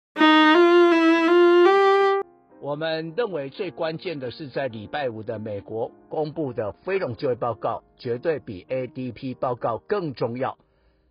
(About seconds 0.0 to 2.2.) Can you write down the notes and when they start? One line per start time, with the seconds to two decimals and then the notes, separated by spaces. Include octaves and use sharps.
0.18 D#4
0.55 F4
0.92 E4
1.28 F4
1.65 G4